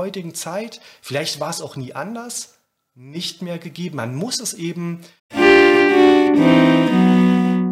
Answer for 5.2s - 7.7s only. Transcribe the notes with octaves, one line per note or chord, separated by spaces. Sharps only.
D4 F4 G4
D4 F#4
E3 C4 D#4
F#3 B3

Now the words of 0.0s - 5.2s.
heutigen Zeit, vielleicht war es auch nie anders, nicht mehr gegeben. Man muss es eben